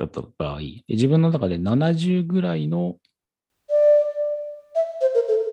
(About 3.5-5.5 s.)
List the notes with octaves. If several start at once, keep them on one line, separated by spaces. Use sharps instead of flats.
D5
E5
C5
A#4
A4